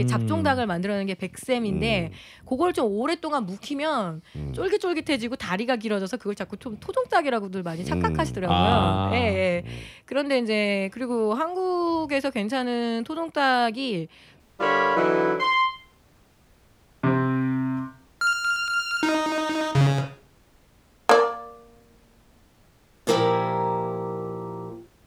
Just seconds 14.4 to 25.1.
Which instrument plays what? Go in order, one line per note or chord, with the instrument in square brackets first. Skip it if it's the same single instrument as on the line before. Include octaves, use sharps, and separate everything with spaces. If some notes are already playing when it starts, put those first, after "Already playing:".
[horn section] D3 G3 F4 A#4 C#5 B5
D3 E3 F#3 D#4 E4
C6
[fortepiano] C3 C4
[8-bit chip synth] F6
D#4
C#3
[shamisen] A#3 D5
[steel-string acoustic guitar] A#2 F3 A#3 E4 G4 A#4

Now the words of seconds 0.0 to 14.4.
이렇게 잡종 닭을 만들어내는 게 백샘인데 그걸 좀 오랫동안 묵히면 음. 쫄깃쫄깃해지고 다리가 길어져서 그걸 자꾸 좀 토종 닭이라고들 많이 착각하시더라고요. 아. 예, 예. 그런데 이제 그리고 한국에서 괜찮은 토종 닭이